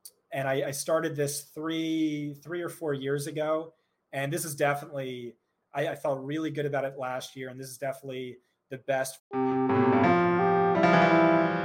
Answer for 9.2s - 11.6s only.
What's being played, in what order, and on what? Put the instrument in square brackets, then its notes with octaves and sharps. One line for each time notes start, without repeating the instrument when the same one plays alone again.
[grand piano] C3 [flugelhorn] G4
[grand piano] C3
[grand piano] A2 [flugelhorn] G4
[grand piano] B2
C3
G2
[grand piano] F3 [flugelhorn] F4
[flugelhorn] G4
[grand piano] G3 [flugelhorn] E4
[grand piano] F3
E3
F3
[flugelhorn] E4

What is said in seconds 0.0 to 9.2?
and I, I, started this three three or four years ago, and this is definitely I, I, felt really good about it last year, and this is definitely the best